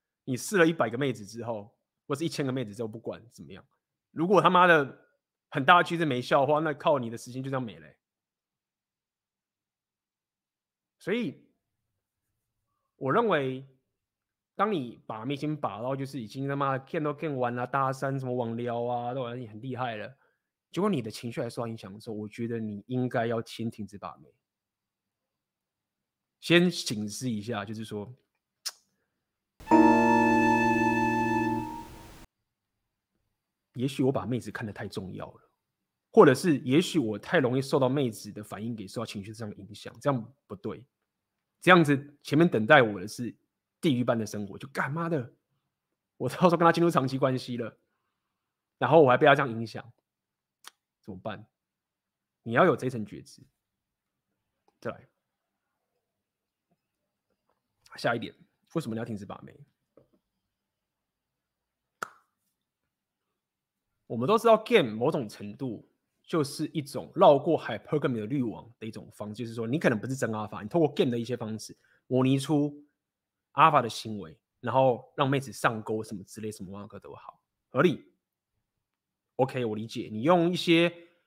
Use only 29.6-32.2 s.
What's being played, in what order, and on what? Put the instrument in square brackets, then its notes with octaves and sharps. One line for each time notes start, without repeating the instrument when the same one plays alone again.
[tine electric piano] A#2 [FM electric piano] D#4 E4 A#5 [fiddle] A5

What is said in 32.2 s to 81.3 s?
也许我把妹子看得太重要了，或者是也许我太容易受到妹子的反应给受到情绪上的影响，这样不对，这样子前面等待我的是地狱般的生活，就干嘛的，我到时候跟他进入长期关系了，然后我还被他这样影响，怎么办？你要有这层觉知，再来下一点，为什么你要停止把妹？我们都知道，game 某种程度 就是一种绕过 hypergamy 的滤网的一种方式，就是说，你可能不是真阿尔法，你透过 game 的一些方式 模拟出阿尔法的行为，然后让妹子上钩什么之类，什么挖哥都好，合理。OK，我理解，你用一些。